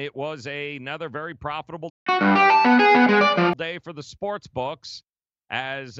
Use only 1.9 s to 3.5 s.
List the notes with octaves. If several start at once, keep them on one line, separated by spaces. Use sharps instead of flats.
F#4
G2
G4
A5
B3
G#4
B3
G#3
D5
F3